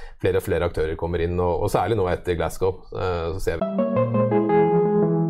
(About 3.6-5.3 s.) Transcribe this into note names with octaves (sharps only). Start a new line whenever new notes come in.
G3 E5
A#3 C#5
A#2 C5
G#3 C5
E4 G#4
E3 G#4
F3
G#3
E3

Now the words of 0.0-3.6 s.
flere og flere aktører kommer inn, og, og særlig nå etter Glasgow, eh, så ser